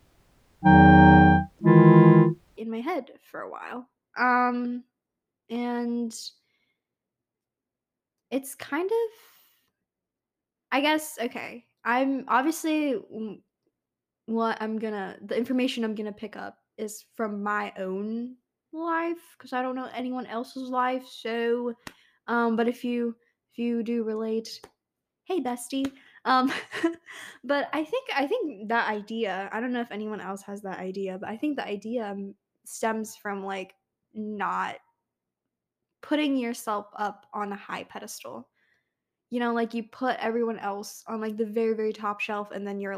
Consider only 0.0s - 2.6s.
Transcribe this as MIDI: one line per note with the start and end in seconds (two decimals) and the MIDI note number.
0.64 1.38 40
0.64 1.38 51
0.64 1.38 54
0.64 1.38 63
0.64 1.38 79
1.63 2.26 51
1.63 2.26 52
1.63 2.26 56
1.63 2.26 64
1.63 2.26 65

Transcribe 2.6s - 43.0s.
in my head for a while. Um, and it's kind of I guess okay. I'm obviously what I'm gonna the information I'm gonna pick up is from my own life because I don't know anyone else's life. So, um, but if you if you do relate, hey bestie, um, but I think I think that idea. I don't know if anyone else has that idea, but I think the idea stems from like not putting yourself up on a high pedestal. You know, like you put everyone else on like the very very top shelf, and then you're